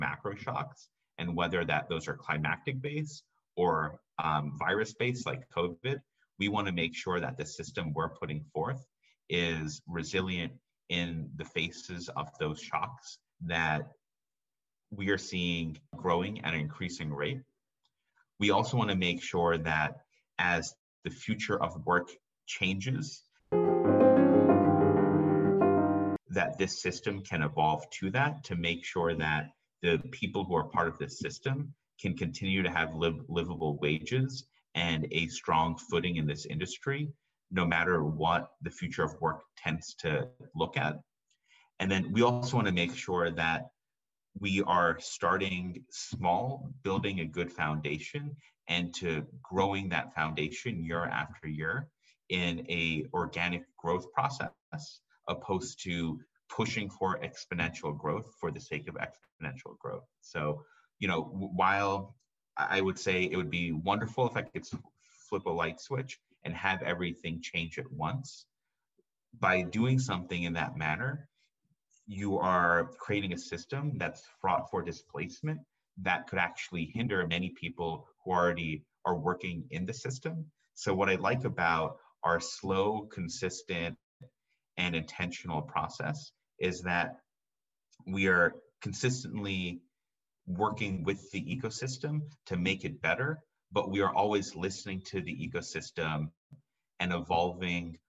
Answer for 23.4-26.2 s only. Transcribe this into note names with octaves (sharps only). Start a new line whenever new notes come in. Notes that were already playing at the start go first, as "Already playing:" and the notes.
F3 G#4
G4
F3
G#2 C4
G#2 C4
F3 C#4
G#2 G#4
G2 F4
D#3 G4
G2 G#4
G2
D#3
G3
G3 G4
G2 F4
G3 D#4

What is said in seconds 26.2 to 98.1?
that this system can evolve to that to make sure that the people who are part of this system can continue to have livable wages and a strong footing in this industry, no matter what the future of work tends to look at. And then we also want to make sure that we are starting small, building a good foundation, and to growing that foundation year after year in a organic growth process, opposed to pushing for exponential growth for the sake of exponential growth. So, you know, while I would say it would be wonderful if I could flip a light switch and have everything change at once, by doing something in that manner, you are creating a system that's fraught for displacement that could actually hinder many people who already are working in the system. So, what I like about our slow, consistent, and intentional process is that we are consistently working with the ecosystem to make it better, but we are always listening to the ecosystem and evolving